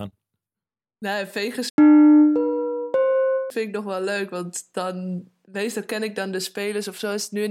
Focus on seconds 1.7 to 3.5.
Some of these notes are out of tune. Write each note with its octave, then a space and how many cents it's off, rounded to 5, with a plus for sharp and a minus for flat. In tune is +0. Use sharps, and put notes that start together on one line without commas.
D4 +40
B4 -40
C5 +15